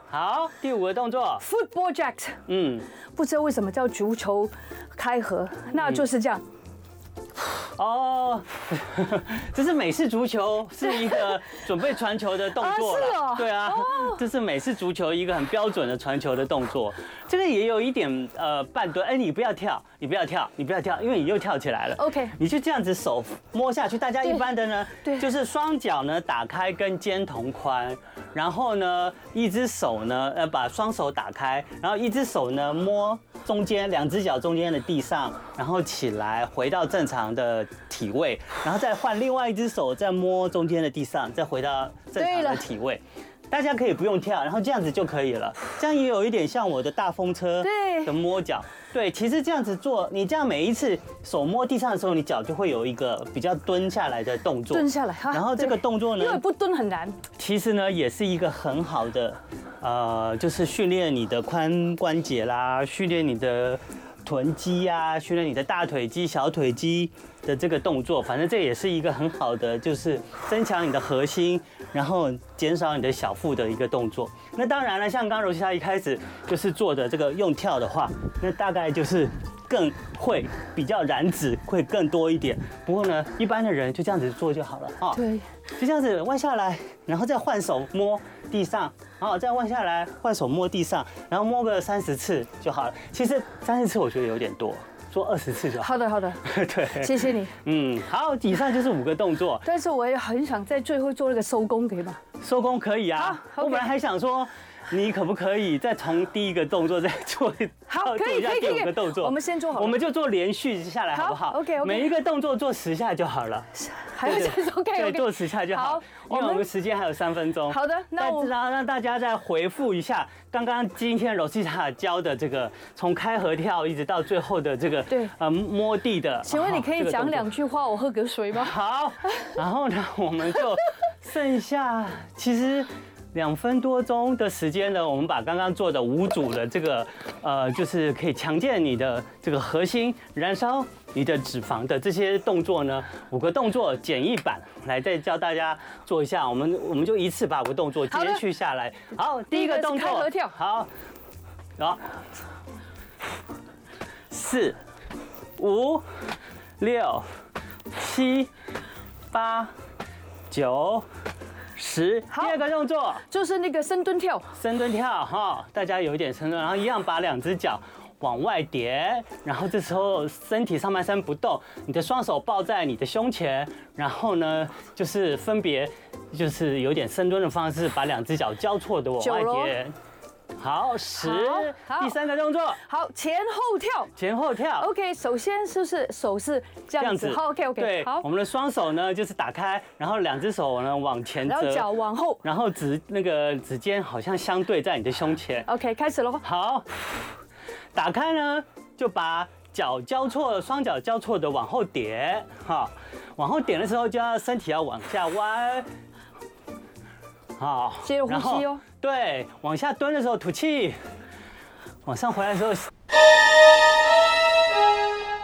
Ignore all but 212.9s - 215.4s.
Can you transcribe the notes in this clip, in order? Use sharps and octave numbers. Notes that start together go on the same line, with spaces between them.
D#5 A5 A#5 A6 A#6
E5 A#5 E6
G#4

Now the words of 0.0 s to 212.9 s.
好，第五个动作，Football Jack。嗯，不知道为什么叫足球开合，那就是这样。哦，这是美式足球，是一个准备传球的动作了。是哦。对啊，这是美式足球一个很标准的传球的动作。这个也有一点呃半蹲，哎，你不要跳，你不要跳，你不要跳，因为你又跳起来了。OK，你就这样子手摸下去。大家一般的呢，对，就是双脚呢打开跟肩同宽，然后呢一只手呢呃把双手打开，然后一只手呢摸中间两只脚中间的地上，然后起来回到正常的体位，然后再换另外一只手再摸中间的地上，再回到正常的体位。大家可以不用跳，然后这样子就可以了。这样也有一点像我的大风车的摸脚。对，其实这样子做，你这样每一次手摸地上的时候，你脚就会有一个比较蹲下来的动作。蹲下来，然后这个动作呢，因为不蹲很难。其实呢，也是一个很好的，呃，就是训练你的髋关节啦，训练你的。臀肌啊，训练你的大腿肌、小腿肌的这个动作，反正这也是一个很好的，就是增强你的核心，然后减少你的小腹的一个动作。那当然了，像刚柔西塔一开始就是做的这个用跳的话，那大概就是更会比较燃脂会更多一点。不过呢，一般的人就这样子做就好了啊。对，就这样子弯下来，然后再换手摸地上。好，再弯下来，换手摸地上，然后摸个三十次就好了。其实三十次我觉得有点多，做二十次就好。好的，好的， 对，谢谢你。嗯，好，以上就是五个动作。但是我也很想在最后做那个收工，可以吗？收工可以啊。我本来还想说。你可不可以再从第一个动作再做好，可以，可以，第五个动作。我们先做好，我们就做连续下来，好不好？OK，OK。每一个动作做十下就好了。还有再做，可以做十下就好。因为我们时间还有三分钟。好的，那我然后让大家再回复一下刚刚今天 Rosita 教的这个从开合跳一直到最后的这个对呃摸地的。请问你可以讲两句话，我喝个水吗？好，然后呢，我们就剩下其实。两分多钟的时间呢，我们把刚刚做的五组的这个，呃，就是可以强健你的这个核心、燃烧你的脂肪的这些动作呢，五个动作简易版来再教大家做一下。我们我们就一次把五个动作接续下来。好，第一个动作，开合跳。好，好，四、五、六、七、八、九。十，第二个动作。就是那个深蹲跳，深蹲跳哈，大家有一点深蹲，然后一样把两只脚往外叠，然后这时候身体上半身不动，你的双手抱在你的胸前，然后呢就是分别就是有点深蹲的方式，把两只脚交错的往外叠。好，十，第三个动作，好，前后跳，前后跳。OK，首先是不是手是这样子？好，OK，OK。对，好，我们的双手呢就是打开，然后两只手呢往前，然后脚往后，然后指那个指尖好像相对在你的胸前。OK，开始喽。好，打开呢就把脚交错，双脚交错的往后点，好，往后点的时候就要身体要往下弯。好，接着呼吸哦。对，往下蹲的时候吐气。往上回来的时候，